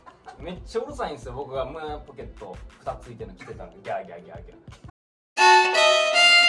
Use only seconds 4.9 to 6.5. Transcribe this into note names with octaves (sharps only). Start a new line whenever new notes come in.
F#4 A5
D#5 E5
F5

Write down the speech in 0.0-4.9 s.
めっちゃうるさいんですよ僕が胸ポケット2つついてるの着てたんでギャーギャーギャーギャ